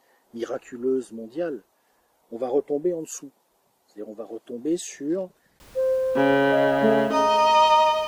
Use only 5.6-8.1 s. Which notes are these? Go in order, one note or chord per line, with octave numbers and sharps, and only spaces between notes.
C5
C#3
D#5
A3
D#5 A#5